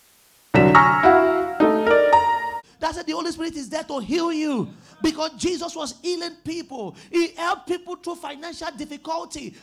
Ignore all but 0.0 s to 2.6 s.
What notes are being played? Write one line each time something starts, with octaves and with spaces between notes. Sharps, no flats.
C2 D3 F#3 B6 E7
G#5 A#5 C#6 E6 F6 A#6
E4 F#4 F5 F#5
A3 D#4
A#4 D5
A#5